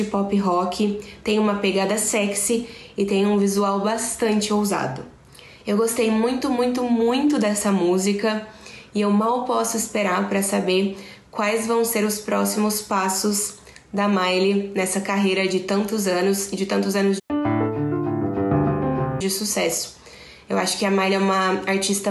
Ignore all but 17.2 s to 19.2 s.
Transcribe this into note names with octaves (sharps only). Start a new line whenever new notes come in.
D4
A2
A4
D3
F4
A2
G2
G2
D2
D2
C4
C3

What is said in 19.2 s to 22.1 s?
de sucesso. Eu acho que a Miley é uma artista